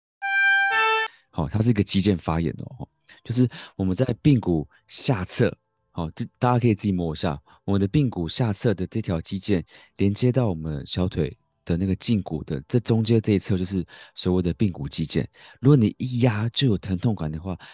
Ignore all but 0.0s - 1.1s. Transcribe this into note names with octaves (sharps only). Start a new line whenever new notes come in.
G5
A4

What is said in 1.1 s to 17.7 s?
好，它是一个肌腱发炎哦，就是我们在髌骨下侧，好，这大家可以自己摸一下，我们的髌骨下侧的这条肌腱连接到我们小腿。的那个胫骨的这中间这一侧就是所谓的髌骨肌腱，如果你一压就有疼痛感的话，